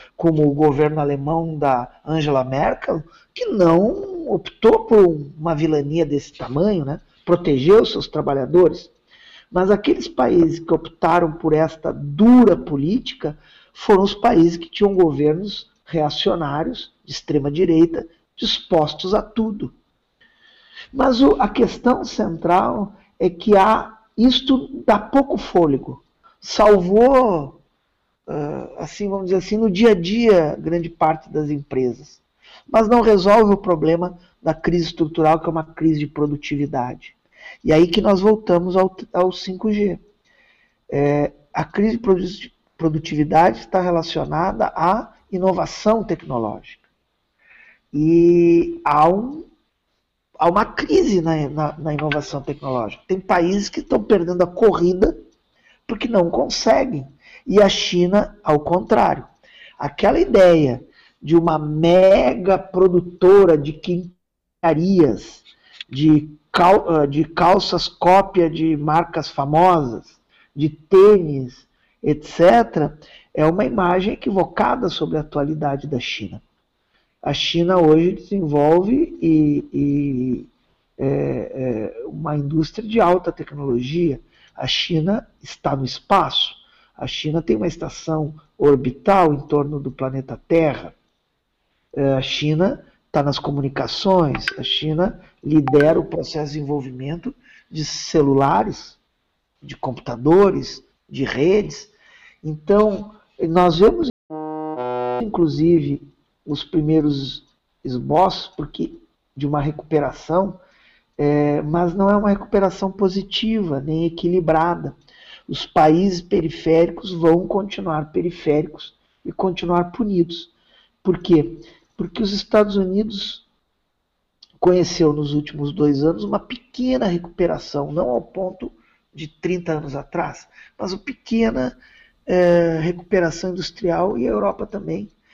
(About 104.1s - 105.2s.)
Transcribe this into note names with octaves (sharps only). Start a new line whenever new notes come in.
D#3
B2